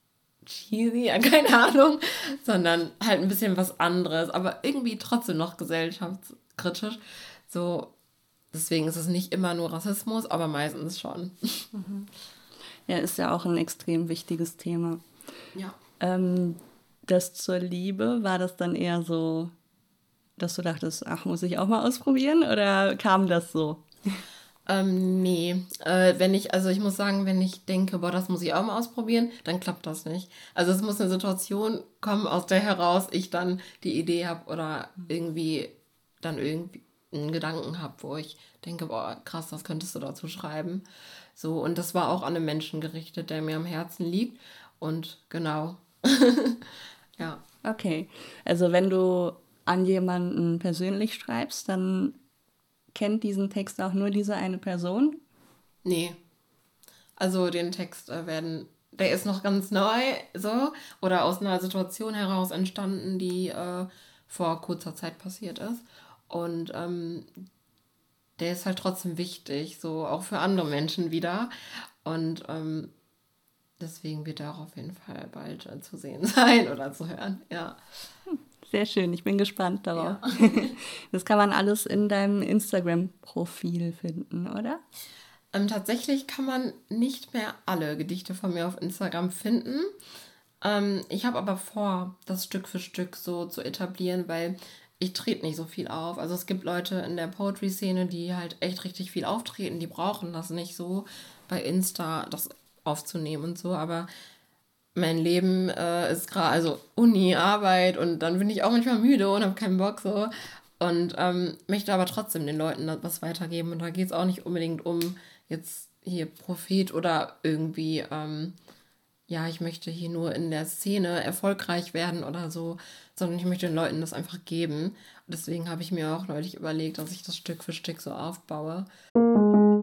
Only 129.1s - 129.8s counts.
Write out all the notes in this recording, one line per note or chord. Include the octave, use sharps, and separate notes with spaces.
A#3
G#3
G#3